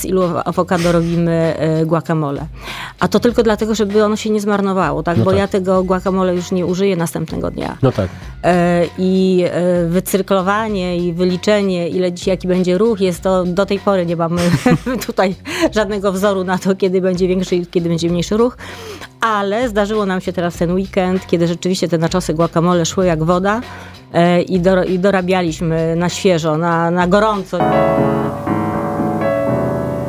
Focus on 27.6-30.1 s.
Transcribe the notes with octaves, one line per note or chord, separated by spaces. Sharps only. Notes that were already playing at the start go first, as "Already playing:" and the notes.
Already playing: D#2 C#3 E3 A3 D#5 F#5
D#2 C#5 E5
C#3 E3 A3
G#1
G#2 E3 A3
G#1
G#2 E3 A3
E1 C#5 E5
E2 C3 F#3 A3
E1